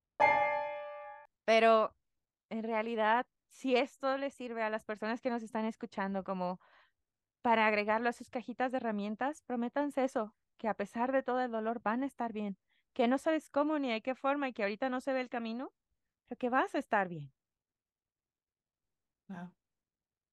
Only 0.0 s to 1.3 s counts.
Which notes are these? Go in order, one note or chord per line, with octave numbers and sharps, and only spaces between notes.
D5 G#5 A5 C7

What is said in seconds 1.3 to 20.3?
pero en realidad, si esto le sirve a las personas que nos están escuchando como para agregarlo a sus cajitas de herramientas, prométanse eso, que a pesar de todo el dolor van a estar bien, que no sabes cómo ni de qué forma y que ahorita no se ve el camino, pero que vas a estar bien. Wow.